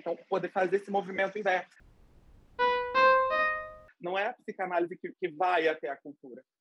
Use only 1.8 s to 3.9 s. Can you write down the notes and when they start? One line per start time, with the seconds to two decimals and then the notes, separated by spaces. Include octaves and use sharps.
2.59 B4
2.95 C5
3.31 D#5